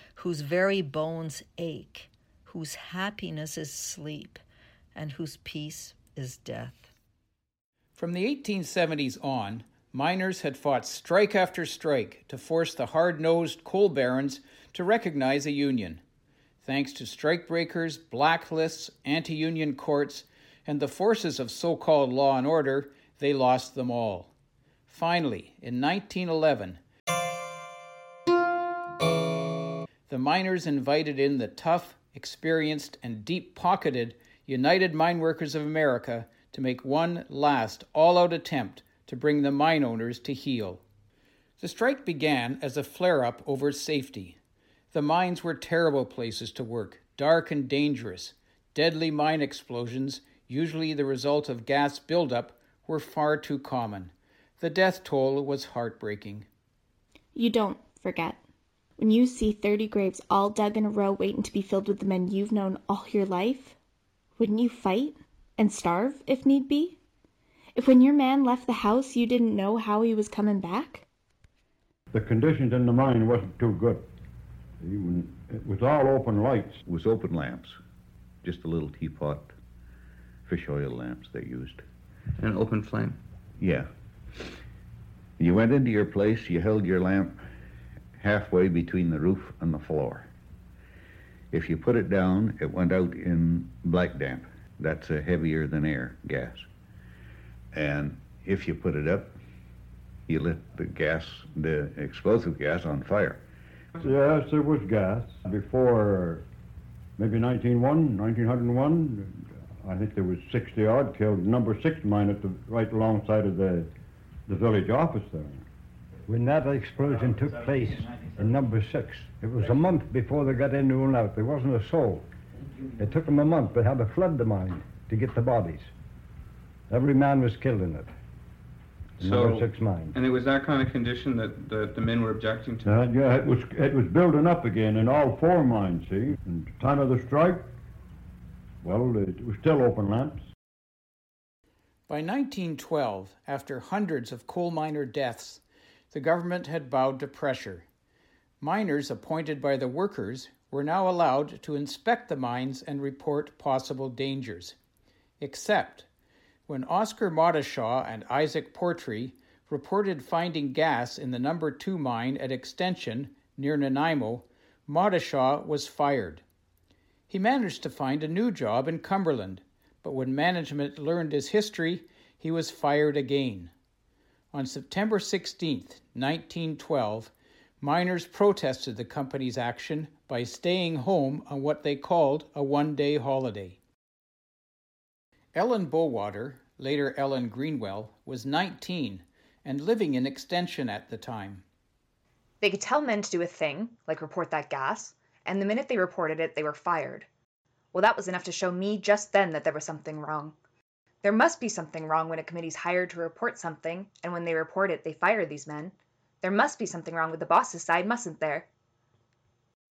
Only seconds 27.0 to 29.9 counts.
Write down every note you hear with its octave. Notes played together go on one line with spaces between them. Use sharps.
C5 D5 F5
F4
C#3 E3 D6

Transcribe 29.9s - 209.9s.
the miners invited in the tough, experienced, and deep pocketed United Mine Workers of America to make one last all out attempt to bring the mine owners to heel. The strike began as a flare up over safety. The mines were terrible places to work, dark and dangerous. Deadly mine explosions, usually the result of gas buildup, were far too common. The death toll was heartbreaking. You don't forget. When you see 30 graves all dug in a row waiting to be filled with the men you've known all your life, wouldn't you fight and starve if need be? If when your man left the house you didn't know how he was coming back? The conditions in the mine wasn't too good. Even, it was all open lights. It was open lamps, just a little teapot, fish oil lamps they used. An open flame. Yeah. You went into your place, you held your lamp halfway between the roof and the floor. If you put it down, it went out in black damp. That's a heavier than air gas. And if you put it up, you lit the gas, the explosive gas on fire. Yes, there was gas. Before maybe 1901, 1901, I think there was 60 odd killed. Number six mine at the right alongside of the, the village office there. When that explosion took place in number six, it was a month before they got anyone out. There wasn't a soul. It took them a month. They had to flood the mine to get the bodies. Every man was killed in it. In So- number six mine. And it was that kind of condition that, that the men were objecting to. Uh, yeah, it was it was building up again in all four mines. See, and the time of the strike, well, it was still open lamps. By 1912, after hundreds of coal miner deaths, the government had bowed to pressure. Miners appointed by the workers were now allowed to inspect the mines and report possible dangers. Except when Oscar Mottishaw and Isaac Portree reported finding gas in the number 2 mine at Extension near Nanaimo, Mottishaw was fired. He managed to find a new job in Cumberland, but when management learned his history, he was fired again. On September 16, 1912, miners protested the company's action by staying home on what they called a one day holiday. Ellen Bowater, later Ellen Greenwell, was 19 and living in Extension at the time. They could tell men to do a thing, like report that gas, and the minute they reported it, they were fired. Well, that was enough to show me just then that there was something wrong. There must be something wrong when a committee's hired to report something, and when they report it, they fire these men. There must be something wrong with the boss's side, mustn't there?